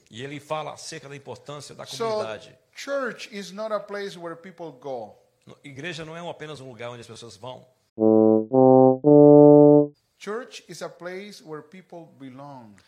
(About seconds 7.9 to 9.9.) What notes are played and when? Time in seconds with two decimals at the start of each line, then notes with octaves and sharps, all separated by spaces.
8.00 A2
8.53 C3
9.05 D3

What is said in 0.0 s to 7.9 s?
E ele fala acerca da importância da So, comunidade. church is not a place where people go. Igreja não é apenas um lugar onde as pessoas vão.